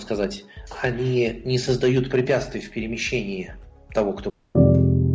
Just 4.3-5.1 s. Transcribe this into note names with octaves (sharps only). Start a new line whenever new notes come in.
F2 C3 D#3 G#3 D5